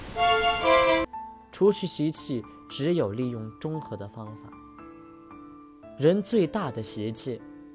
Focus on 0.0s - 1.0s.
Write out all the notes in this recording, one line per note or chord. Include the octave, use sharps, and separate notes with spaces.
A4 F5 C#6 F6
E4 C5 B5 C6 D6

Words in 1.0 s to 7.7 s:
除去习气，只有利用中和的方法。人最大的习气，